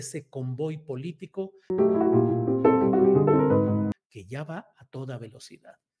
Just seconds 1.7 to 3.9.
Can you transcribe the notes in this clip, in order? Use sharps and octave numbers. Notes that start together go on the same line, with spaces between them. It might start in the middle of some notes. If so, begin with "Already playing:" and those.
Already playing: F#3
A3 G4
G4
E4
F#4
A#2 G4
A#2
C4 G4
C4 A4
G3 G4
F#4
G3
G4
D3 G#4
A4
C4
A#4
G#2 B4
G#2